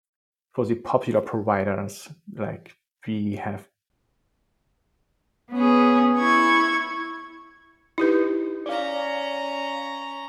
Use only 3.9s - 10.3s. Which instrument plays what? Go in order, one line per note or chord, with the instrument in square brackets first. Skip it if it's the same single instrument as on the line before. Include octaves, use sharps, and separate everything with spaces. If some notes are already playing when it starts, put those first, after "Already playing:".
[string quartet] B3 C#4 G#4
E4 C#6 G#6
[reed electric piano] D#4 [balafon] E4 G4 B4
[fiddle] C#4 A#5 [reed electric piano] D5 F5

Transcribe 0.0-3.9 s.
for the popular providers, like we have